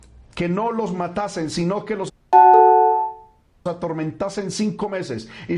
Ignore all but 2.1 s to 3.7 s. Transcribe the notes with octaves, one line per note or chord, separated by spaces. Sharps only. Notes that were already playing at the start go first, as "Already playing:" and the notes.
F#4 F#5 A5
A4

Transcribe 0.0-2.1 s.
que no los matasen, sino que los